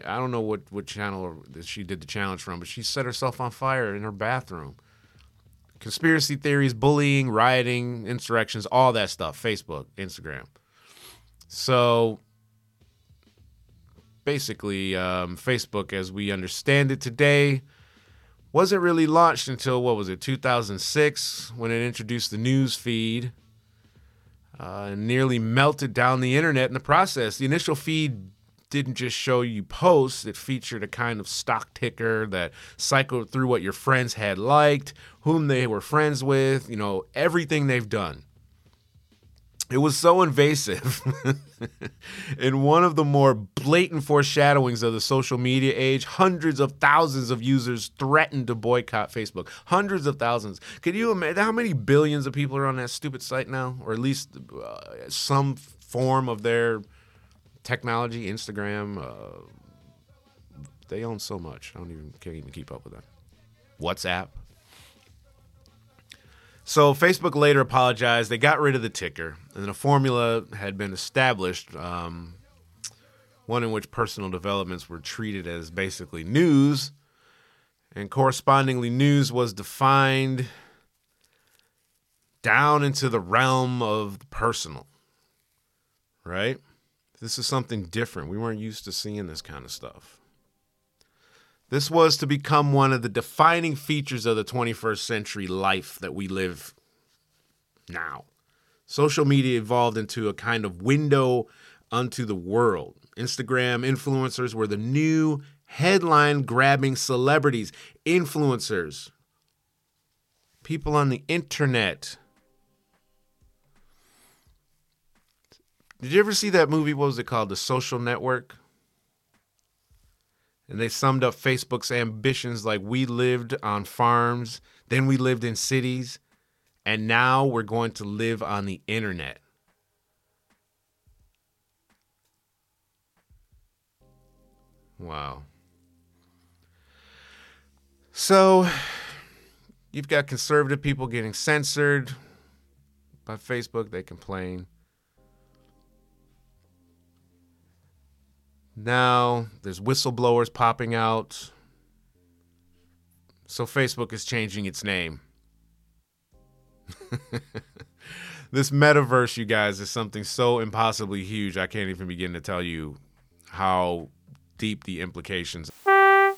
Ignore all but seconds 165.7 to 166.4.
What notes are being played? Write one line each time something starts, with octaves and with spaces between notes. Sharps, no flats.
G4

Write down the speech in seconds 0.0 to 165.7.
I don't know what what channel she did the challenge from, but she set herself on fire in her bathroom. Conspiracy theories, bullying, rioting, insurrections, all that stuff. Facebook, Instagram. So basically, um, Facebook, as we understand it today, wasn't really launched until what was it, 2006, when it introduced the news feed uh, and nearly melted down the internet in the process. The initial feed didn't just show you posts, it featured a kind of stock ticker that cycled through what your friends had liked, whom they were friends with, you know, everything they've done. It was so invasive. In one of the more blatant foreshadowings of the social media age, hundreds of thousands of users threatened to boycott Facebook. Hundreds of thousands. Can you imagine how many billions of people are on that stupid site now? Or at least uh, some form of their technology, Instagram. Uh, they own so much. I don't even can't even keep up with that. WhatsApp. So Facebook later apologized. They got rid of the ticker, and a formula had been established, um, one in which personal developments were treated as basically news, and correspondingly, news was defined down into the realm of the personal. Right? This is something different. We weren't used to seeing this kind of stuff. This was to become one of the defining features of the 21st century life that we live now. Social media evolved into a kind of window unto the world. Instagram influencers were the new headline grabbing celebrities, influencers, people on the internet. Did you ever see that movie? What was it called? The Social Network? And they summed up Facebook's ambitions like we lived on farms, then we lived in cities, and now we're going to live on the internet. Wow. So, you've got conservative people getting censored by Facebook. They complain. Now there's whistleblowers popping out. So Facebook is changing its name. this metaverse, you guys, is something so impossibly huge. I can't even begin to tell you how deep the implications